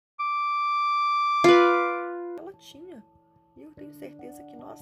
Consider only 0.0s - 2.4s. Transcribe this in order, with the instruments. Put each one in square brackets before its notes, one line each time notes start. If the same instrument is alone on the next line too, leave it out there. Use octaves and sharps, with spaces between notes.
[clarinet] D6
[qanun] F4 B4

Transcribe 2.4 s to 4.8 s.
ela tinha. E eu tenho certeza que nós